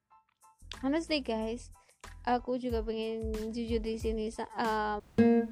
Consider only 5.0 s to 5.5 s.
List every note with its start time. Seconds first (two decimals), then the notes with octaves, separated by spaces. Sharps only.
5.18 A#3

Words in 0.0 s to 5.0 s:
Honestly guys aku juga pengen jujur di sini uh,